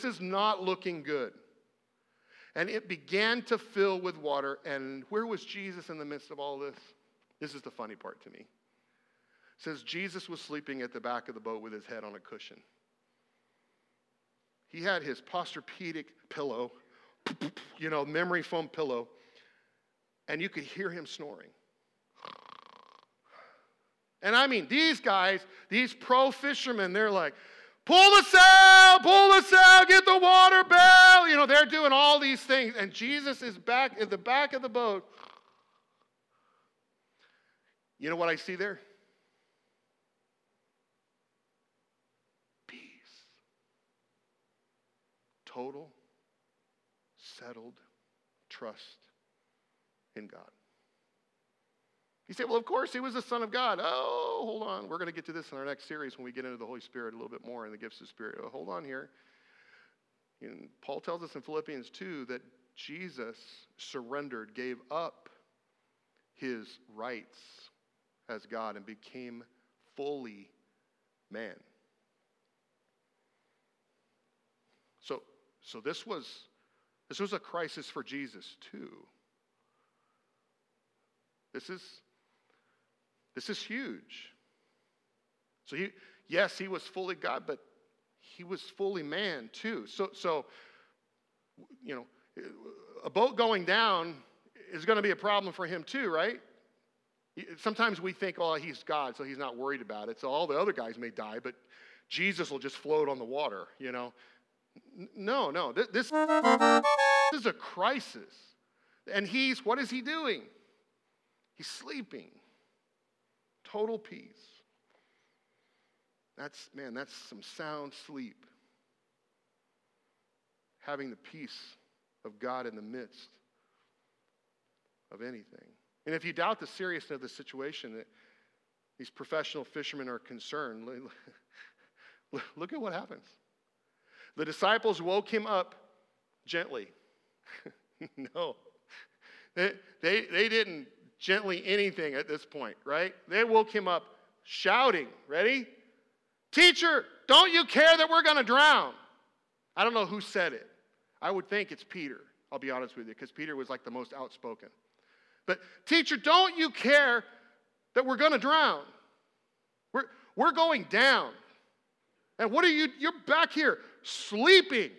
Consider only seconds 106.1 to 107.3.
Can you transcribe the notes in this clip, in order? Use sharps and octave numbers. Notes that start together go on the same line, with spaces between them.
D#4
D#4 E5
A#3 C4 F5 B5 C6
A#3 D4 G5 A#5 E6
D5 A5 C#6
C#5 G#5 A5 C#6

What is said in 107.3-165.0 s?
is a crisis. And he's, what is he doing? He's sleeping. Total peace. That's, man, that's some sound sleep. Having the peace of God in the midst of anything. And if you doubt the seriousness of the situation that these professional fishermen are concerned, look at what happens. The disciples woke him up gently. no. They, they, they didn't gently anything at this point, right? They woke him up shouting, ready? Teacher, don't you care that we're going to drown? I don't know who said it. I would think it's Peter, I'll be honest with you, because Peter was like the most outspoken. But, teacher, don't you care that we're going to drown? We're, we're going down. And what are you? You're back here sleeping.